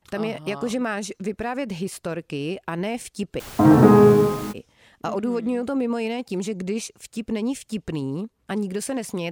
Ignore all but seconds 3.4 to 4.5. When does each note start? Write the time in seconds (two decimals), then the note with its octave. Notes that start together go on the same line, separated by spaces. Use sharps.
3.59 G#2
3.65 D#3
3.71 A3
3.77 B2
3.83 G#3